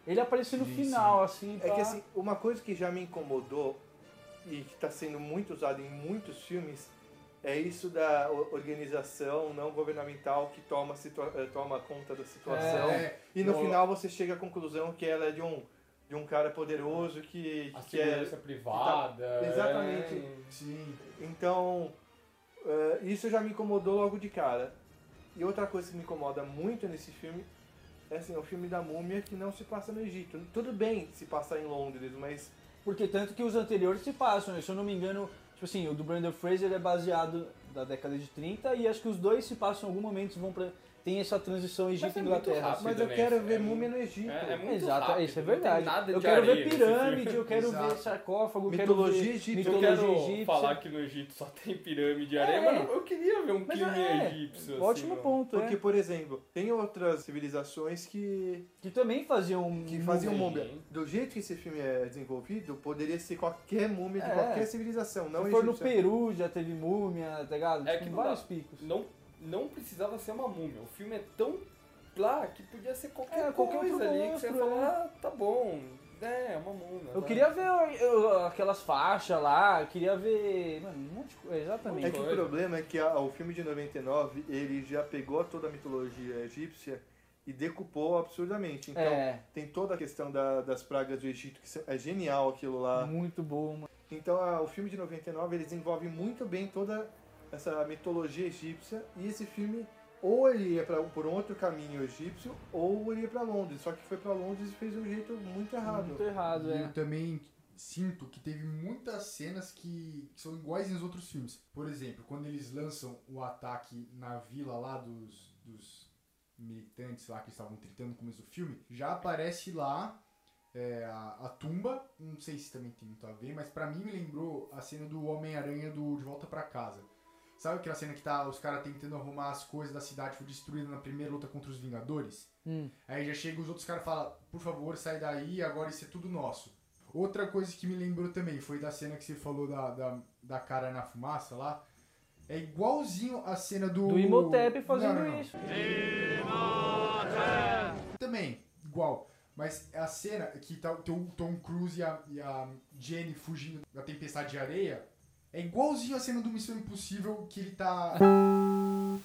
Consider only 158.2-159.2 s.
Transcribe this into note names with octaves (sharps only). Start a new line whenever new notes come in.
G3 G4 G#5 E6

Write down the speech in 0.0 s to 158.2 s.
Ele aparecer no Sim, final, assim. É pá. que assim, uma coisa que já me incomodou e que está sendo muito usado em muitos filmes é isso da organização não governamental que toma, eh, toma conta da situação. É, E no eu- final você chega à conclusão que ela é de um, de um cara poderoso que, A que segurança privada. Exatamente. é. Sim. Então, eh, isso já me incomodou logo de cara. E outra coisa que me incomoda muito nesse filme é assim, é o filme da múmia que não se passa no Egito. Tudo bem se passar em Londres, mas Porque tanto que os anteriores se passam, né? se eu não me engano, tipo assim, o do Brandon Fraser é baseado da década de 30 e acho que os dois se passam em algum momento, vão pra. Tem essa transição Mas Egito é e rápido. Mas eu quero É ver muito- múmia no Egito. É, é muito Exato, rápido, isso é não tem verdade. eu quero ver areia nesse pirâmide, eu quero ver sarcófago, Mitologia quero egípcia. Eu quero egípcia. falar que no Egito só tem pirâmide de É. areia, mas não- eu queria ver um Mas clima é, egípcio. assim, ótimo não. ponto, Porque, é. por exemplo, tem outras civilizações que, Que também faziam que faziam múmia. Do jeito que esse filme é desenvolvido, poderia ser qualquer múmia de É. qualquer civilização, não Se for no. Peru já teve múmia, tá ligado? É Tipo, que vários picos. Não, não precisava ser uma múmia. O filme é tão lá que podia ser qualquer É, qualquer coisa ali que você monstro, ia falar, ah, tá bom, é, é uma múmia. Eu queria ver eu- eu- aquelas faixas lá, eu queria ver. Mano, um monte de coisa. Exatamente. É que o problema é que a- o filme de 99, ele já pegou toda a mitologia egípcia e decupou absurdamente. Então, É, tem toda a questão da- das pragas do Egito, que é genial aquilo lá. muito bom, mano. Então, a- o filme de 99, ele desenvolve muito bem toda essa mitologia egípcia e esse filme ou ele ia pra, por um outro caminho egípcio ou ele ia pra Londres, só que foi pra Londres e fez de um jeito muito errado. Muito errado, E é. eu também sinto que teve muitas cenas que, que são iguais nos outros filmes. Por exemplo, quando eles lançam o ataque na vila lá dos, dos militantes lá que estavam tritando no começo do filme, já aparece lá é, a, a tumba. Não sei se também tem muito a ver, mas pra mim me lembrou a cena do Homem-Aranha do De Volta Pra Casa. Sabe aquela cena que tá os caras tentando arrumar as coisas da cidade que foi destruída na primeira luta contra os Vingadores? Hum. Aí já chega os outros caras e falam, por favor, sai daí, agora isso é tudo nosso. Outra coisa que me lembrou também foi da cena que você falou da, da, da cara na fumaça lá. É igualzinho a cena do. Do Imhotep fazendo Não, não, não. isso. Também, igual. Mas a cena que tá, tem o Tom Cruise e a, e a Jenny fugindo da tempestade de areia. É igualzinho a cena do Missão Impossível que ele tá.